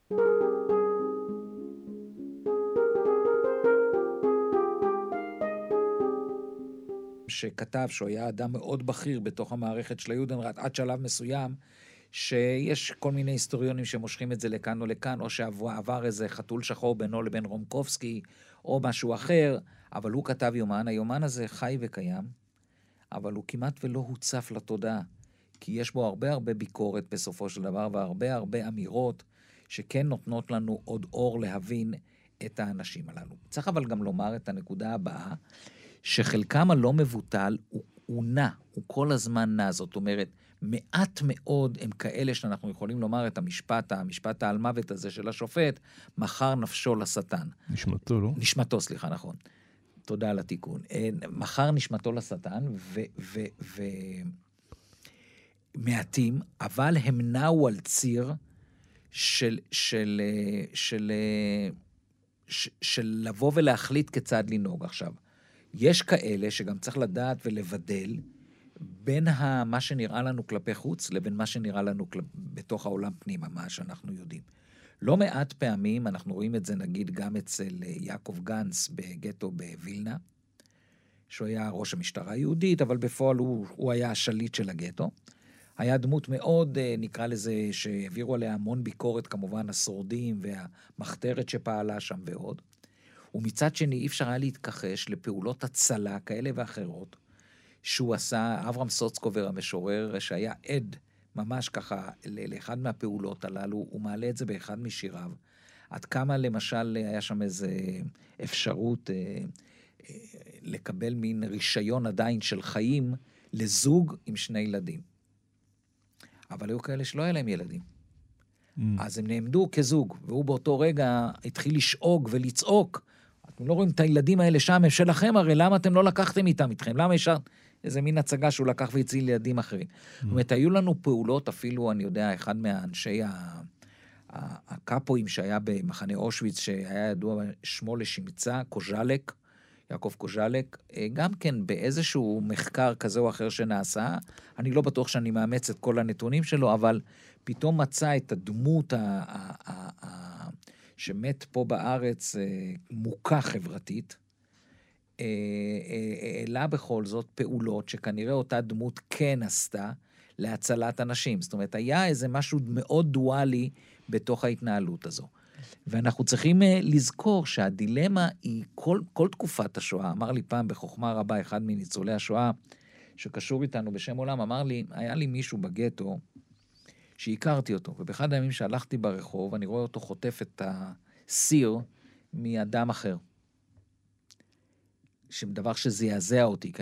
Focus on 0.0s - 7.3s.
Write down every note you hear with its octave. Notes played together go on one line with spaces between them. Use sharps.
G3 G#4
A#4
G#4
C4 D#4 G4
G3 G#4
C4 D#4 G4
G#3
C#4 F4
G#3
C#4 F4
C4 G#4
G4 A#4
G4
C4 G#4
A#4
G4
C5
C4 A#4
F4 G4
C4 G#4
F4 G4
G#3 G4
D#4 G4 F5
G#3 D#5
D#4 G4 G#4
C4 G4
G4
C4
G4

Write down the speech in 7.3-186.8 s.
שכתב שהוא היה אדם מאוד בכיר בתוך המערכת של היודנרט עד שלב מסוים, שיש כל מיני היסטוריונים שמושכים את זה לכאן או לכאן, או שעבר איזה חתול שחור בינו לבין רומקובסקי, או משהו אחר, אבל הוא כתב יומן, היומן הזה חי וקיים, אבל הוא כמעט ולא הוצף לתודעה, כי יש בו הרבה הרבה ביקורת בסופו של דבר, והרבה הרבה אמירות שכן נותנות לנו עוד אור להבין את האנשים הללו. צריך אבל גם לומר את הנקודה הבאה, שחלקם הלא מבוטל הוא, הוא נע, הוא כל הזמן נע. זאת אומרת, מעט מאוד הם כאלה שאנחנו יכולים לומר את המשפט, המשפט העל מוות הזה של השופט, מכר נפשו לשטן. נשמתו, לא? נשמתו, סליחה, נכון. תודה על התיקון. אה, מכר נשמתו לשטן, ו... ו, ו מעטים, אבל הם נעו על ציר של, של, אה, של, אה, של, של לבוא ולהחליט כיצד לנהוג. עכשיו, יש כאלה שגם צריך לדעת ולבדל בין ה, מה שנראה לנו כלפי חוץ לבין מה שנראה לנו כל, בתוך העולם פנימה, מה שאנחנו יודעים. לא מעט פעמים, אנחנו רואים את זה נגיד גם אצל אה, יעקב גנץ בגטו בווילנה, שהוא היה ראש המשטרה היהודית, אבל בפועל הוא, הוא היה השליט של הגטו. היה דמות מאוד, אה, נקרא לזה, שהעבירו עליה המון ביקורת, כמובן, השורדים והמחתרת שפעלה שם ועוד. ומצד שני, אי אפשר היה להתכחש לפעולות הצלה כאלה ואחרות שהוא עשה, אברהם סוצקובר המשורר, שהיה עד ממש ככה לאחד מהפעולות הללו, הוא מעלה את זה באחד משיריו. עד כמה למשל היה שם איזו אפשרות אה, אה, לקבל מין רישיון עדיין של חיים לזוג עם שני ילדים. אבל היו כאלה שלא היה להם ילדים. Mm. אז הם נעמדו כזוג, והוא באותו רגע התחיל לשאוג ולצעוק. אתם לא רואים את הילדים האלה שם, הם שלכם הרי, למה אתם לא לקחתם איתם איתכם? למה ישר... איזה מין הצגה שהוא לקח והציל ילדים אחרים. Mm. זאת אומרת, היו לנו פעולות, אפילו, אני יודע, אחד מהאנשי ה... הקאפואים שהיה במחנה אושוויץ, שהיה ידוע שמו לשמצה, קוז'לק, יעקב קוז'לק, אה, גם כן באיזשהו מחקר כזה או אחר שנעשה, אני לא בטוח שאני מאמץ את כל הנתונים שלו, אבל פתאום מצא את הדמות ה- ה- ה- שמת פה בארץ אה, מוכה חברתית, אה, העלה בכל זאת פעולות שכנראה אותה דמות כן עשתה להצלת אנשים. זאת אומרת, היה איזה משהו מאוד דואלי בתוך ההתנהלות הזו. ואנחנו צריכים אה, לזכור שהדילמה היא כל, כל תקופת השואה. אמר לי פעם בחוכמה רבה אחד מניצולי השואה, שקשור איתנו בשם עולם, אמר לי, היה לי מישהו בגטו שהכרתי אותו, ובאחד הימים שהלכתי ברחוב, אני רואה אותו חוטף את הסיר מאדם אחר. דבר שזעזע אותי, כי